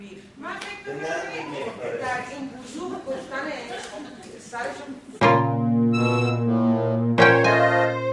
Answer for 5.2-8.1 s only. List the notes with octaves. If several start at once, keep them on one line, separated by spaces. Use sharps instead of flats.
A#2 C#3 A#3 F4
B2 E6
A2
A#2 C#4 C5 C#5 G5
A3 F4 D#5 G#5